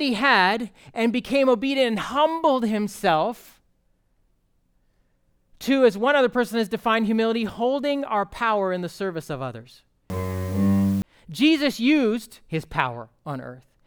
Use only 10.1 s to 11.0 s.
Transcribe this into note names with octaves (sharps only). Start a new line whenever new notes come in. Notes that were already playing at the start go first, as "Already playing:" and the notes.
Already playing: F#2
G2